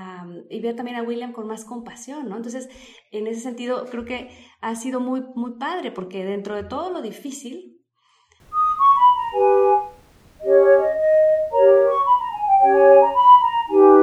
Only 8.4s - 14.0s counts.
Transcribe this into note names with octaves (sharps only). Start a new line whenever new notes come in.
D#6
C#6
B5
A#5
G4 B4 G#5
C#4 G4 C#5 D#5
C#5
D#5
D#5
G4 A#4 C#5 A#5
C#6
B5
A#5
G#5
G5
C#4 G4 C#5 G5
G#5
G#5
A#5
B5
A#5
D#4 G4 B4 G#5